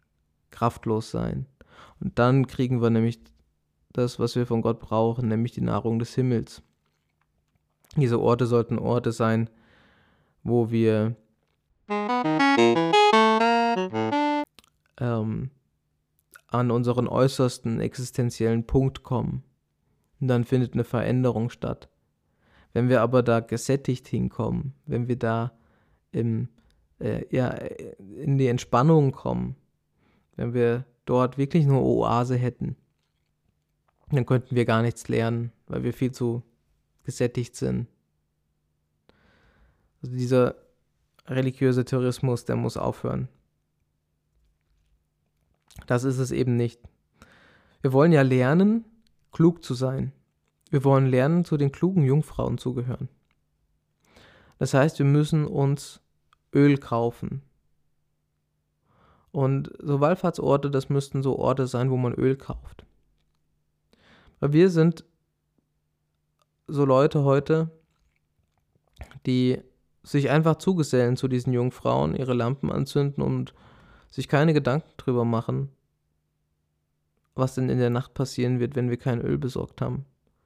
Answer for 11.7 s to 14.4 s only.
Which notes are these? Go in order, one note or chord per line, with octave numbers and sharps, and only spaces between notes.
G#3
B3
D#3
C#4
A#2
E3
G#4
A3
A#3
F#3
A2
D4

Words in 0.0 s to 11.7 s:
kraftlos sein. Und dann kriegen wir nämlich das, was wir von Gott brauchen, nämlich die Nahrung des Himmels. Diese Orte sollten Orte sein, wo wir